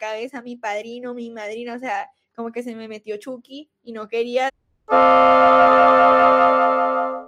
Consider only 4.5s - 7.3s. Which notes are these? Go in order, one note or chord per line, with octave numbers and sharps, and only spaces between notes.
C4 A4 D5 D#5 F5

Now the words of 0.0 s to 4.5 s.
cabeza, mi padrino, mi madrina, o sea, como que se me metió Chucky y no quería